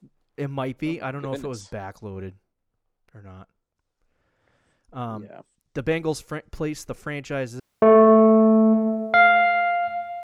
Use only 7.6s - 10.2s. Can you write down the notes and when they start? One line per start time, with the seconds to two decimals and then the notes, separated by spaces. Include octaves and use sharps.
7.82 A3
9.14 F5